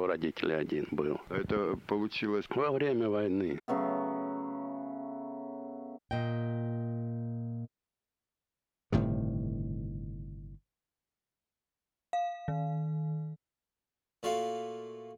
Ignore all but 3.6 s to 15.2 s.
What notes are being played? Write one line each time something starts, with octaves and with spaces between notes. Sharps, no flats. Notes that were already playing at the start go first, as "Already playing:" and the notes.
C#3 F#3 A3 B3
A#2 D#5 G5
G1 A2 C3 D#3
F5
D#3
A#2 A3 F4 F#4 F5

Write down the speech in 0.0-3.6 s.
родителей один был. А это получилось? Во время войны,